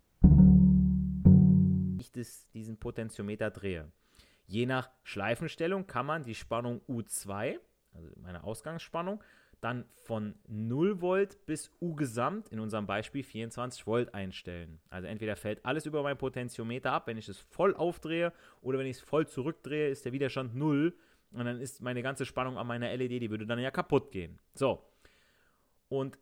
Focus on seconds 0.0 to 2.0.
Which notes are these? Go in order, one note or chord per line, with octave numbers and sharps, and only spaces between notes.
D2 D3 F#3
E3
F#3
F#2 D3 F#3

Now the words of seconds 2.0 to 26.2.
ich das, diesen Potentiometer drehe. Je nach Schleifenstellung kann man die Spannung U2, also meine Ausgangsspannung, dann von 0 Volt bis U gesamt, in unserem Beispiel 24 Volt einstellen. Also entweder fällt alles über mein Potentiometer ab, wenn ich es voll aufdrehe, oder wenn ich es voll zurückdrehe, ist der Widerstand 0 und dann ist meine ganze Spannung an meiner LED, die würde dann ja kaputt gehen. So. Und